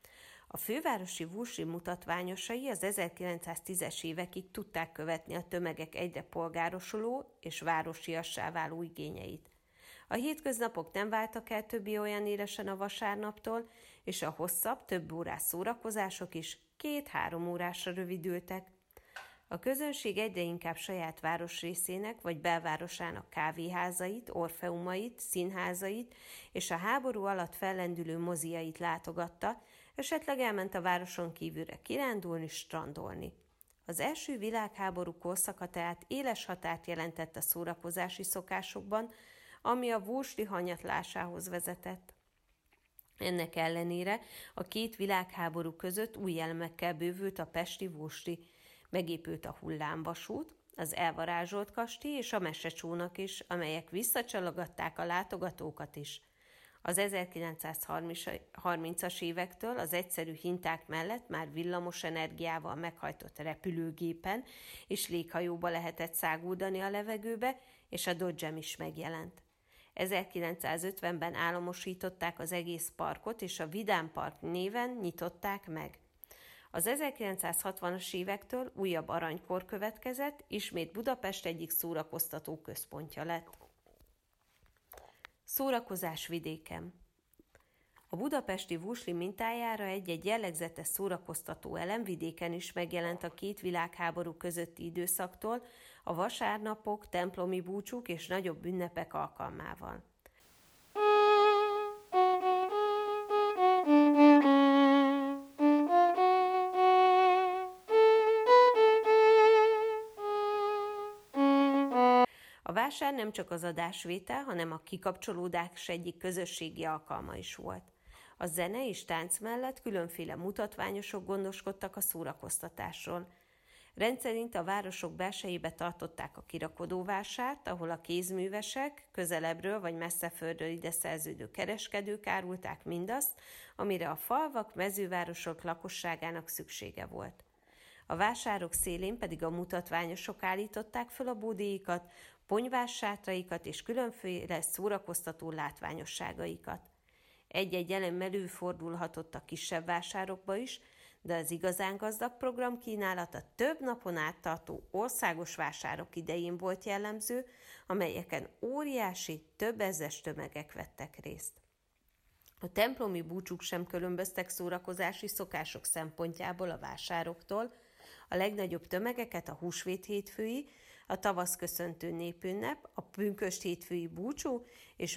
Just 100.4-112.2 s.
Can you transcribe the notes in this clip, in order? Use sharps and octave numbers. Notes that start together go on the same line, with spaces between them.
G#4
F#4
F#4
G#4
G#4
F#4
D4
D4
C#4
D4
F4
F#4
F#4
A4
B4
A4
A4
G#4
C#4
B3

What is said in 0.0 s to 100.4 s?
A fővárosi vúsi mutatványosai az 1910-es évekig tudták követni a tömegek egyre polgárosuló és városiassá váló igényeit. A hétköznapok nem váltak el többi olyan élesen a vasárnaptól, és a hosszabb, több órás szórakozások is két-három órásra rövidültek. A közönség egyre inkább saját városrészének vagy belvárosának kávéházait, orfeumait, színházait és a háború alatt fellendülő moziait látogatta, esetleg elment a városon kívülre kirándulni, strandolni. Az első világháború korszaka tehát éles határt jelentett a szórakozási szokásokban, ami a vúsli hanyatlásához vezetett. Ennek ellenére a két világháború között új jelmekkel bővült a pesti vúsli, megépült a hullámvasút, az elvarázsolt kastély és a mesecsónak is, amelyek visszacsalogatták a látogatókat is. Az 1930-as évektől az egyszerű hinták mellett már villamos energiával meghajtott repülőgépen és léghajóba lehetett száguldani a levegőbe, és a dodge is megjelent. 1950-ben államosították az egész parkot, és a Vidám Park néven nyitották meg. Az 1960-as évektől újabb aranykor következett, ismét Budapest egyik szórakoztató központja lett. Szórakozás vidéken a budapesti vúsli mintájára egy-egy jellegzetes szórakoztató elem vidéken is megjelent a két világháború közötti időszaktól, a vasárnapok, templomi búcsúk és nagyobb ünnepek alkalmával.